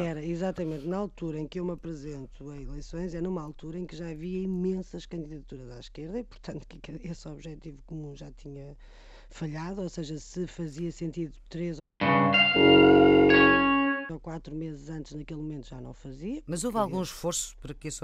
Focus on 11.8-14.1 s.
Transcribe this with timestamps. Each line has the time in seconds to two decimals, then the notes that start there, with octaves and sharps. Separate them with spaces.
12.01 G2 C#3
12.34 F5
12.54 F#1
13.30 C#4 C#5